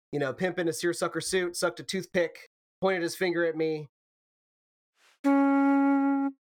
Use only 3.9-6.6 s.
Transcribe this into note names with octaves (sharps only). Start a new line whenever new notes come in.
C#4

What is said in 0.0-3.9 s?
You know, pimp in a seersucker suit, sucked a toothpick, pointed his finger at me.